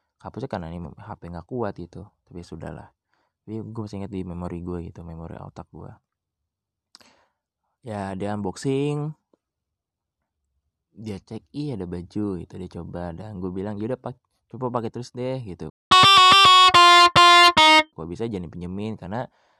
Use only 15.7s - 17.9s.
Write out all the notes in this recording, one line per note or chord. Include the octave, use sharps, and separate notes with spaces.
F#4
G4
F#4
G4
F#4
F4
F4
D#4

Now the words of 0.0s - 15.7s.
hapusnya karena ini HP nggak kuat gitu. Tapi sudahlah. Tapi gue masih ingat di memori gue gitu memori otak gue ya dia unboxing. Dia cek iya ada baju gitu dia coba. Dan gue bilang ya udah pak coba pakai terus deh gitu.